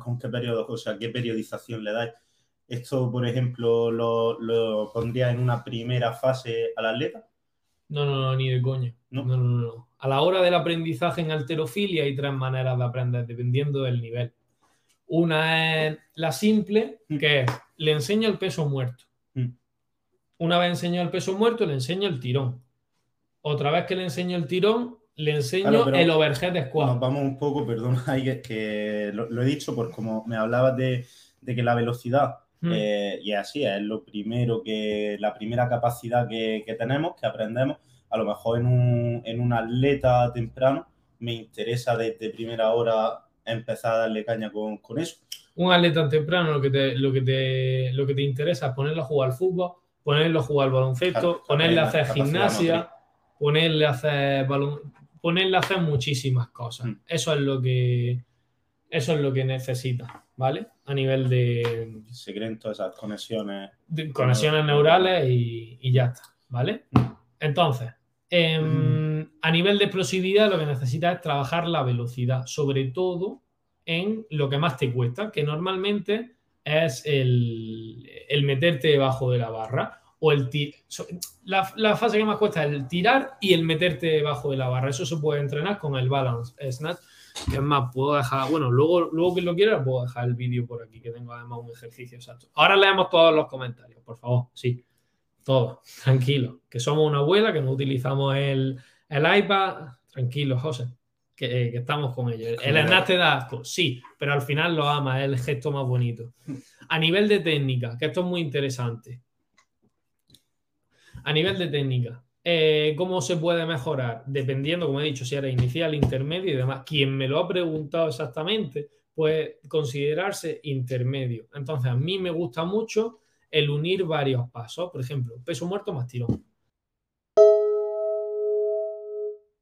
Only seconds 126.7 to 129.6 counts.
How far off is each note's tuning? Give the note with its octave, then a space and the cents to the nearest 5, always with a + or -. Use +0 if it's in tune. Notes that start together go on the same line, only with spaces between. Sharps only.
G#4 +15 E5 -35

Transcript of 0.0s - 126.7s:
¿Con qué periodo, o sea, qué periodización le dais? Esto, por ejemplo, lo, lo pondría en una primera fase al atleta. No, no, no, ni de coña. ¿No? No, no, no, no. A la hora del aprendizaje en alterofilia hay tres maneras de aprender, dependiendo del nivel. Una es la simple, Mm. que es le enseño el peso muerto. Mm. Una vez enseño el peso muerto, le enseño el tirón. Otra vez que le enseño el tirón, le enseño Claro, el overhead squat. Nos vamos un poco, perdón, ahí que, que lo, lo he dicho, por como me hablabas de, de que la velocidad, Mm. eh, y así es lo primero que, la primera capacidad que, que tenemos, que aprendemos, a lo mejor en un, en un atleta temprano, me interesa desde primera hora empezar a darle caña con, con eso. un atleta temprano lo que te, lo que te, lo que te interesa es ponerlo a jugar al fútbol, ponerlo a jugar al baloncesto, ponerle a hacer gimnasia, ponerle a hacer balon- ponerle a hacer muchísimas cosas. Mm. Eso es lo que eso es lo que necesita, ¿vale? A nivel de, Se creen todas esas conexiones. de conexiones neurales y, y ya está, ¿vale? Mm. Entonces, em, a nivel de explosividad lo que necesitas es trabajar la velocidad, sobre todo en lo que más te cuesta, que normalmente es el, el meterte debajo de la barra o el ti- so- la, la fase que más cuesta es el tirar y el meterte debajo de la barra. Eso se puede entrenar con el balance snatch. Que es más, puedo dejar, bueno, luego, luego que lo quiera, puedo dejar el vídeo por aquí, que tengo además un ejercicio exacto. Ahora leemos todos los comentarios, por favor, sí. Todo, tranquilo. Que somos una abuela, que no utilizamos el, el iPad. Tranquilo, José, que, que estamos con ellos. El snatch te da asco, sí, pero al final lo ama, es el gesto más bonito. A nivel de técnica, que esto es muy interesante. A nivel de técnica, eh, ¿cómo se puede mejorar? Dependiendo, como he dicho, si era inicial, intermedio y demás. Quien me lo ha preguntado exactamente puede considerarse intermedio. Entonces, a mí me gusta mucho el unir varios pasos. Por ejemplo, peso muerto más tirón.